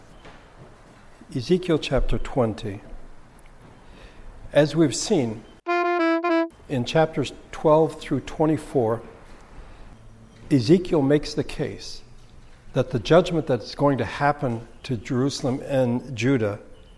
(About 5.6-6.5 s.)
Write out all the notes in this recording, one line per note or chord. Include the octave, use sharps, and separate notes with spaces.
F4
F4
E4
F4
E4